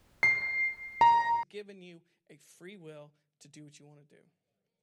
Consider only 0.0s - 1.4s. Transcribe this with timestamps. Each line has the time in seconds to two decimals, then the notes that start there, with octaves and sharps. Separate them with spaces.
0.23 C7
1.01 A#5